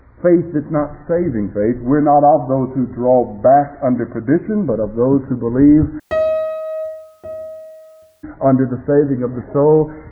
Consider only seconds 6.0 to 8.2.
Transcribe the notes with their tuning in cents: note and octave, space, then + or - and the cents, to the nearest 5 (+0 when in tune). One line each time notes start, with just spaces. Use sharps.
D#5 +25
D#5 +30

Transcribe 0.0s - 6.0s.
faith that's not saving faith. We're not of those who draw back under perdition, but of those who believe